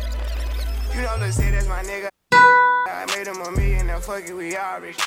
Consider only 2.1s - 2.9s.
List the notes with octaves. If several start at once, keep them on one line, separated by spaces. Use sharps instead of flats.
B4